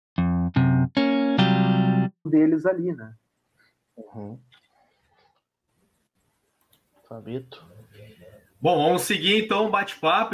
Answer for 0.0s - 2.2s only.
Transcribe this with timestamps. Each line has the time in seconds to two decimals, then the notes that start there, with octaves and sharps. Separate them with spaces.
0.18 F2
0.56 F#2 C3
0.97 A#3 C#4
1.38 C3 F#3 G3 F4 G4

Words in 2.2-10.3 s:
deles ali, né? Uhum. Fabito. Bom, vamos seguir então o bate-papo.